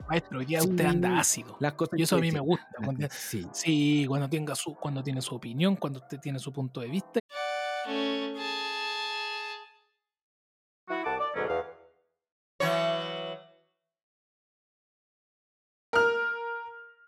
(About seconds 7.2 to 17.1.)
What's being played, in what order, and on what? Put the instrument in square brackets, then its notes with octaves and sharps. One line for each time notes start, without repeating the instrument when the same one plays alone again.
[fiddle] D5 F#5
A3 C#4
G#4 A5
[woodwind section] E4 F#4
C2 F#5 A5 D6
D5
D2 G#2 B2 D3 F#3 C#4
E2 F5
[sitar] E3 F#3 C#5
[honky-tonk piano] A#4 F6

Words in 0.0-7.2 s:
Maestro, hoy día Sí. usted anda ácido. Las cosas Y eso a mí me gusta. Cuando- Sí. Sí, cuando tenga su, cuando tiene su opinión, cuando usted tiene su punto de vista